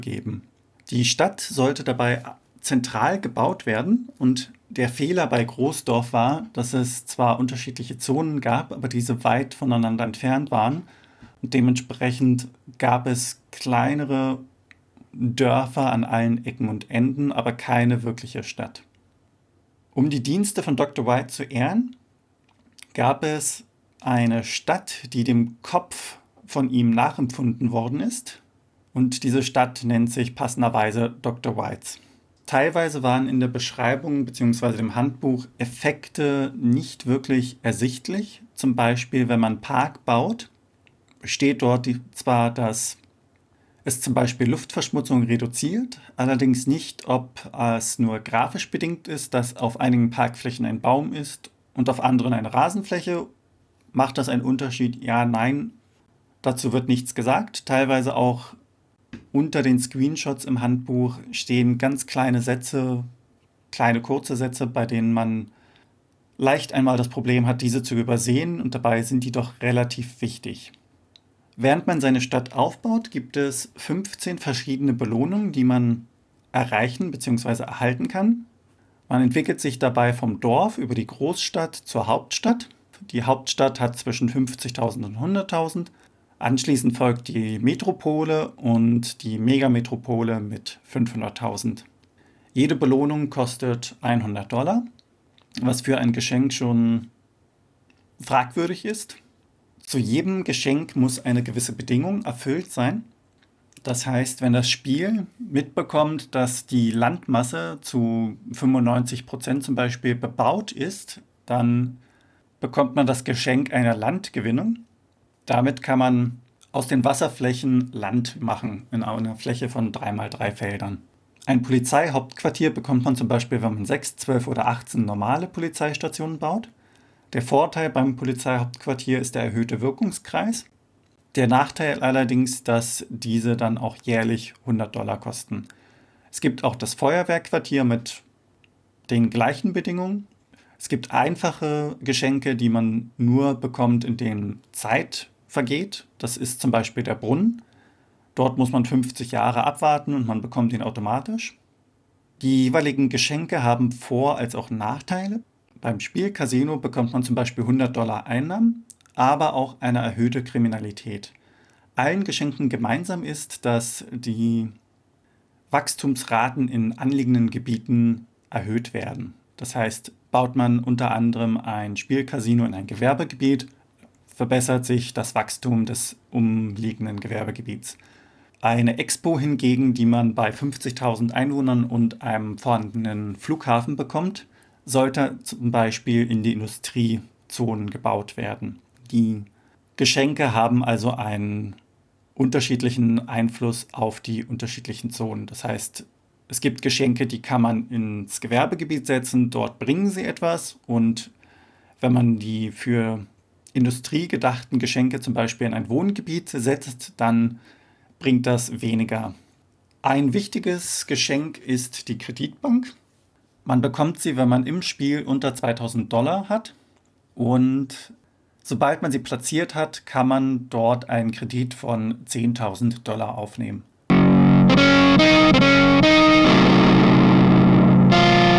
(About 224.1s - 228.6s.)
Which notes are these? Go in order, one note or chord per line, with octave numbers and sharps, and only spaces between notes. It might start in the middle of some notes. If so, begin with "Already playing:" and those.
Already playing: C#3 F#3 A#3 C#4
C4
C#4
D#4
C4
C#4
D#4
C3 F#3 A3
F4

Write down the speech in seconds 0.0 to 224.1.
geben. Die Stadt sollte dabei zentral gebaut werden und der Fehler bei Großdorf war, dass es zwar unterschiedliche Zonen gab, aber diese weit voneinander entfernt waren und dementsprechend gab es kleinere Dörfer an allen Ecken und Enden, aber keine wirkliche Stadt. Um die Dienste von Dr. White zu ehren, gab es eine Stadt, die dem Kopf von ihm nachempfunden worden ist. Und diese Stadt nennt sich passenderweise Dr. Whites. Teilweise waren in der Beschreibung bzw. dem Handbuch Effekte nicht wirklich ersichtlich. Zum Beispiel, wenn man Park baut, steht dort zwar, dass es zum Beispiel Luftverschmutzung reduziert, allerdings nicht, ob es nur grafisch bedingt ist, dass auf einigen Parkflächen ein Baum ist und auf anderen eine Rasenfläche. Macht das einen Unterschied? Ja, nein. Dazu wird nichts gesagt. Teilweise auch unter den Screenshots im Handbuch stehen ganz kleine Sätze, kleine kurze Sätze, bei denen man leicht einmal das Problem hat, diese zu übersehen und dabei sind die doch relativ wichtig. Während man seine Stadt aufbaut, gibt es 15 verschiedene Belohnungen, die man erreichen bzw. erhalten kann. Man entwickelt sich dabei vom Dorf über die Großstadt zur Hauptstadt. Die Hauptstadt hat zwischen 50.000 und 100.000. Anschließend folgt die Metropole und die Megametropole mit 500.000. Jede Belohnung kostet 100 Dollar, was für ein Geschenk schon fragwürdig ist. Zu jedem Geschenk muss eine gewisse Bedingung erfüllt sein. Das heißt, wenn das Spiel mitbekommt, dass die Landmasse zu 95 Prozent zum Beispiel bebaut ist, dann bekommt man das Geschenk einer Landgewinnung. Damit kann man aus den Wasserflächen Land machen in einer Fläche von 3x3 Feldern. Ein Polizeihauptquartier bekommt man zum Beispiel, wenn man 6, 12 oder 18 normale Polizeistationen baut. Der Vorteil beim Polizeihauptquartier ist der erhöhte Wirkungskreis. Der Nachteil allerdings, dass diese dann auch jährlich 100 Dollar kosten. Es gibt auch das Feuerwehrquartier mit den gleichen Bedingungen. Es gibt einfache Geschenke, die man nur bekommt, in denen Zeit vergeht. Das ist zum Beispiel der Brunnen. Dort muss man 50 Jahre abwarten und man bekommt ihn automatisch. Die jeweiligen Geschenke haben Vor- als auch Nachteile. Beim Spiel Casino bekommt man zum Beispiel 100 Dollar Einnahmen, aber auch eine erhöhte Kriminalität. Allen Geschenken gemeinsam ist, dass die Wachstumsraten in anliegenden Gebieten erhöht werden. Das heißt, baut man unter anderem ein Spielcasino in ein Gewerbegebiet, verbessert sich das Wachstum des umliegenden Gewerbegebiets. Eine Expo hingegen, die man bei 50.000 Einwohnern und einem vorhandenen Flughafen bekommt, sollte zum Beispiel in die Industriezonen gebaut werden. Die Geschenke haben also einen unterschiedlichen Einfluss auf die unterschiedlichen Zonen. Das heißt, es gibt Geschenke, die kann man ins Gewerbegebiet setzen, dort bringen sie etwas und wenn man die für Industrie gedachten Geschenke zum Beispiel in ein Wohngebiet setzt, dann bringt das weniger. Ein wichtiges Geschenk ist die Kreditbank. Man bekommt sie, wenn man im Spiel unter 2000 Dollar hat. Und sobald man sie platziert hat, kann man dort einen Kredit von 10.000 Dollar aufnehmen.